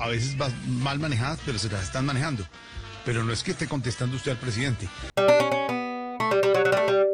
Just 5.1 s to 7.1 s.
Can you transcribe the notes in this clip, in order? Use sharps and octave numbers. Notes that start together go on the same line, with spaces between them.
G3
D4
C#4
C#4
B3
A3
G3
G3
F#3
F#3
G3
A3
G3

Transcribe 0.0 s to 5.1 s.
a veces va- mal manejadas, pero se las están manejando. Pero no es que esté contestando usted al presidente.